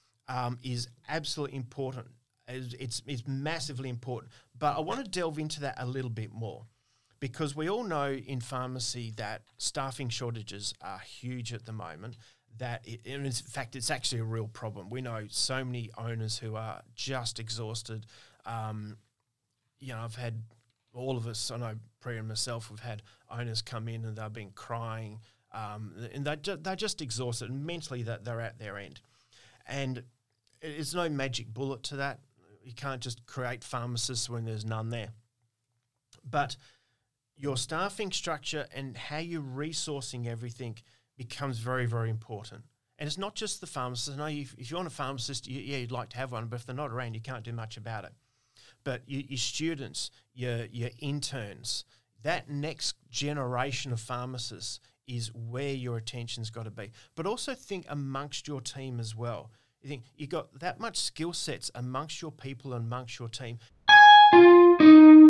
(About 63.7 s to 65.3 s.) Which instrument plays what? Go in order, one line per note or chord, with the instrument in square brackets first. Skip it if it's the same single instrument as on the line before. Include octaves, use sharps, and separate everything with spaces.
[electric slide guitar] G#5
F4
D#4